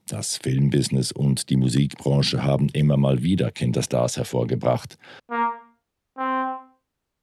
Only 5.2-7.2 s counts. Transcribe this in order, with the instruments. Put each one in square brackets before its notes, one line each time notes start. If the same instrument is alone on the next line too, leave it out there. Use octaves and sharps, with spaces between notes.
[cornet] A#3
C4